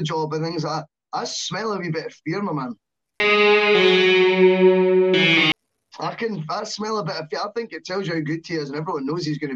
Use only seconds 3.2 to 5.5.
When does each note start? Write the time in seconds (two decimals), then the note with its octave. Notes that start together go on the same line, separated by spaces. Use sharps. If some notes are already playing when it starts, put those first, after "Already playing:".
Already playing: G#3
3.75 F#3
5.13 E3
5.37 D#3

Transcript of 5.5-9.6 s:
I can I smell a bit of fear. I think it tells you how good he is, and everyone knows he's going to